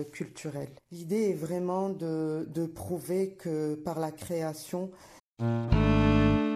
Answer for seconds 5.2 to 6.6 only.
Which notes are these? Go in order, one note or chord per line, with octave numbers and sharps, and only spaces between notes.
A#2
G#1 A3 D4